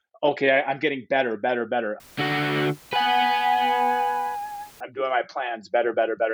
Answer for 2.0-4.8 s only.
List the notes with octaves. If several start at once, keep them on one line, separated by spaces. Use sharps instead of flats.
D3 F#4
B4 F#5 G#5